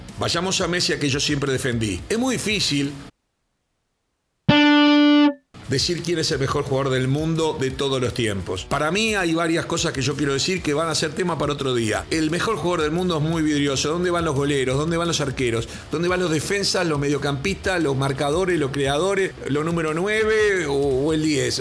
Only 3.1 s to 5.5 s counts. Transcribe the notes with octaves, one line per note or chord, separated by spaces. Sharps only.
D4